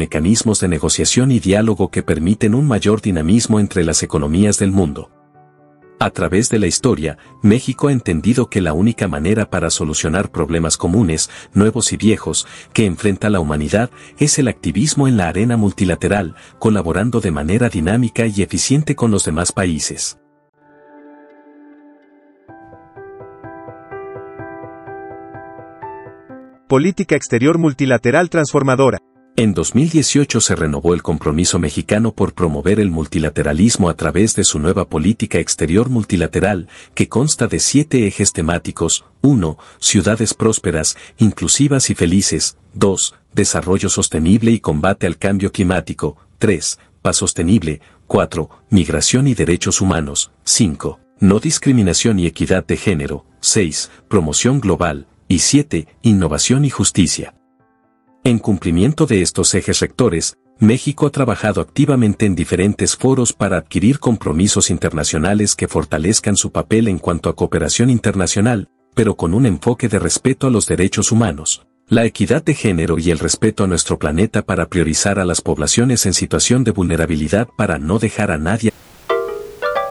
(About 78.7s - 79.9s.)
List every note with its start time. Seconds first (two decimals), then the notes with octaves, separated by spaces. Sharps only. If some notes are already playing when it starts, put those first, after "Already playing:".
79.09 F4 G4 A#4 E5 C6 D6
79.28 G#4 A#4
79.62 B4 D5 D6 F6
79.75 C#5 E5 G5 D6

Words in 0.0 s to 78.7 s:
mecanismos de negociación y diálogo que permiten un mayor dinamismo entre las economías del mundo. A través de la historia, México ha entendido que la única manera para solucionar problemas comunes, nuevos y viejos, que enfrenta la humanidad es el activismo en la arena multilateral, colaborando de manera dinámica y eficiente con los demás países. Política Exterior Multilateral Transformadora. En 2018 se renovó el compromiso mexicano por promover el multilateralismo a través de su nueva política exterior multilateral, que consta de siete ejes temáticos. 1. Ciudades prósperas, inclusivas y felices. 2. Desarrollo sostenible y combate al cambio climático. 3. Paz sostenible. 4. Migración y derechos humanos. 5. No discriminación y equidad de género. 6. Promoción global y 7. Innovación y justicia. En cumplimiento de estos ejes rectores, México ha trabajado activamente en diferentes foros para adquirir compromisos internacionales que fortalezcan su papel en cuanto a cooperación internacional, pero con un enfoque de respeto a los derechos humanos, la equidad de género y el respeto a nuestro planeta para priorizar a las poblaciones en situación de vulnerabilidad para no dejar a nadie